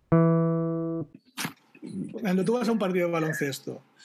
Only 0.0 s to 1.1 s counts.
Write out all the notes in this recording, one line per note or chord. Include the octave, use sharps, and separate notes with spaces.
E3